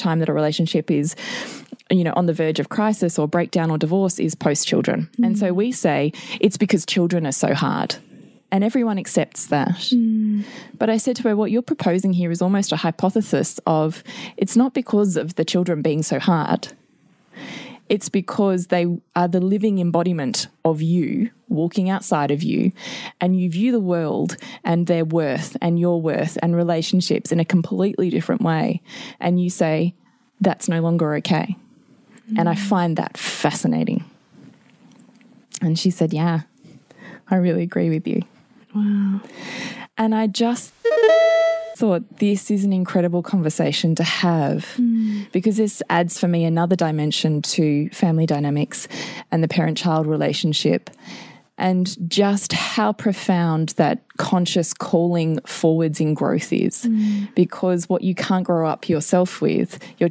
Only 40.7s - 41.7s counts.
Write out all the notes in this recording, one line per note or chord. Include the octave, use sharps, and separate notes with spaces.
A#4
D#5
A#4
A4
E5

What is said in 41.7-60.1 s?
thought this is an incredible conversation to have hmm. because this adds for me another dimension to family dynamics and the parent child relationship and just how profound that conscious calling forwards in growth is. Hmm. Because what you can't grow up yourself with, your